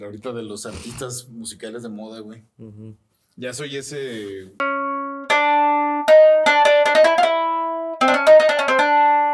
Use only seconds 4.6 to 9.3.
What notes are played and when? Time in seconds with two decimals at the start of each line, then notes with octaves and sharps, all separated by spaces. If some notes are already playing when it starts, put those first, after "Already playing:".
Already playing: C#4
5.30 D4
6.08 D#4
6.46 D4
6.65 D4
6.86 D4
6.95 D#4
7.04 E4
7.18 F4
7.23 E4
8.01 C4
8.08 D4
8.14 C#4
8.27 D#4
8.40 D#4
8.49 D4
8.59 C#4
8.68 C4
8.79 D4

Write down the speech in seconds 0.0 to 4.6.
ahorita de los artistas musicales de moda, güey. Ya soy ese